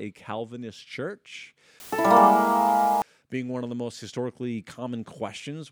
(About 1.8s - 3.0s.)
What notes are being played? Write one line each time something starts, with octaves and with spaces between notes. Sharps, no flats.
A4
E4
G3
A#3
G#3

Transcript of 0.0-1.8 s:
a Calvinist church?